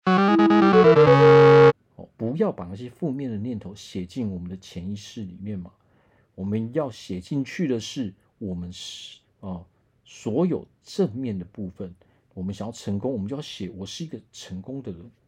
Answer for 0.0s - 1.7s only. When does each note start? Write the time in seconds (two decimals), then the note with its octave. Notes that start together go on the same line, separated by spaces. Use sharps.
0.07 F#3
0.18 G3
0.28 G#3 E4
0.39 G#3
0.50 G#3
0.62 G3
0.73 F#3 A4
0.84 E3 A#4
0.96 D3 A#4
1.06 C#3 B4
1.19 A#4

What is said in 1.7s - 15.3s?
哦不要把那些负面的念头写进我们的潜意识里面嘛。我们要写进去的是我们是啊，所有正面的部分。我们想要成功，我们就要写我是一个成功的人，